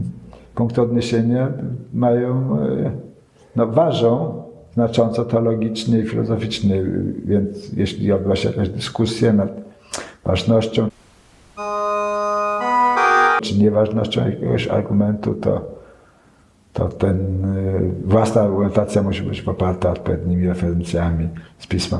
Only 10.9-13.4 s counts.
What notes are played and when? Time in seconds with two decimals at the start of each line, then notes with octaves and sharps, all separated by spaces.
11.57 G#3 D#6
12.60 B3 B5
12.96 F#4 G#4 A#4 G5 D6 D#6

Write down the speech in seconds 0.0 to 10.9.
punkty odniesienia mają, no ważą znacząco teologicznie i filozoficznie, więc jeśli odbywa się jakaś dyskusja nad ważnością